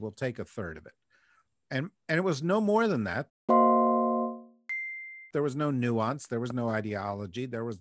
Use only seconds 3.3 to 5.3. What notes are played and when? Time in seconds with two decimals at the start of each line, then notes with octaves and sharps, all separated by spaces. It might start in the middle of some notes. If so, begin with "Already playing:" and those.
3.49 A#3 F#4 C5 D#5 F5 C6
4.69 C7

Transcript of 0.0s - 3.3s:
We'll take a third of it. And and it was no more than that.